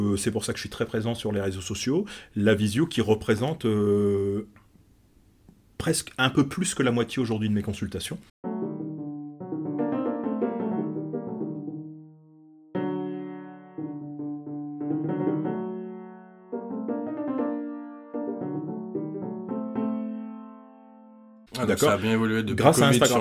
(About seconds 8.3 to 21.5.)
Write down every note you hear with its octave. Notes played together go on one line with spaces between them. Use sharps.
F#3 A3
D#3 G3
D#3
D3
F#3
D#3
D3 F#3
A#3 D4
C4 D#4
A#3 D4
A3 C4
G3 A#3
F#3 A3
F#3
D#3 G3
D#3 G3
G3 A#3
F#3 A3
D#3 G3
D3
D#3
D3 F#3
D#3
D3
D3
D3
D3
D3
D#3
D#3
D3 F#3
F#3
D#3 G3
F#3 A3
G3 A#3
A3 C4
A#3 D4
D#4
D4
C4
A#3 D4
A#3 D4
G3 A#3
D3 F#3
D#3
F#3 A3
D#3 G3
G3
F#3 A3
A3 C4
A3 C4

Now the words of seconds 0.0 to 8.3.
c'est pour ça que je suis très présent sur les réseaux sociaux, la visio qui représente... presque un peu plus que la moitié aujourd'hui de mes consultations.